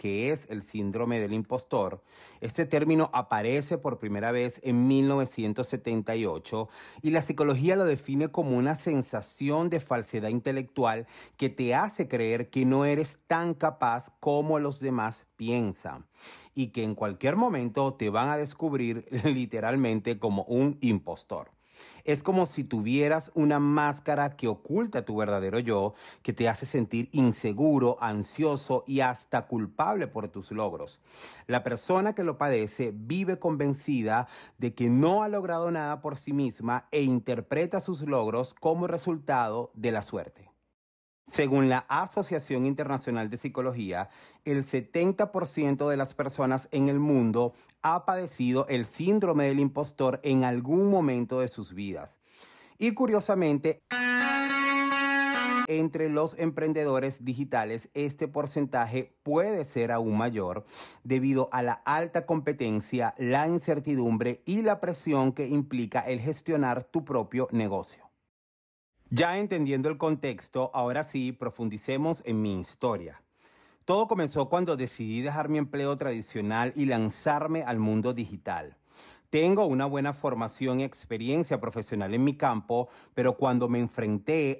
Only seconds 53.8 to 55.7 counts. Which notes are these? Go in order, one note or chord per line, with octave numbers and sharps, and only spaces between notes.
B3
C#4
C#4
C#4
B3